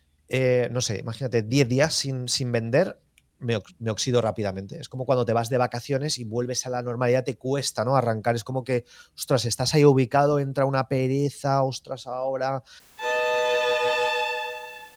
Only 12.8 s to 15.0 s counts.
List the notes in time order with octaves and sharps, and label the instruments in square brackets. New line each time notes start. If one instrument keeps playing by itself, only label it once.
[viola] B4 D#5 [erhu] A5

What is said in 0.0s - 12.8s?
eh, no sé, imagínate, 10 días sin, sin vender, me, oxido rápidamente. Es como cuando te vas de vacaciones y vuelves a la normalidad, te cuesta, ¿no? Arrancar. Es como que, ostras, estás ahí ubicado, entra una pereza, ostras, ahora,